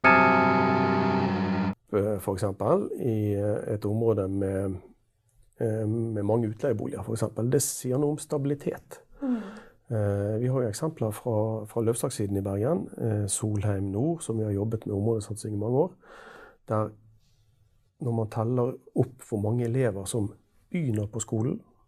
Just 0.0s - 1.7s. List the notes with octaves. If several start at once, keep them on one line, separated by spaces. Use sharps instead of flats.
G2 C3 F#3 G#5 A5 D#6 F6 C#7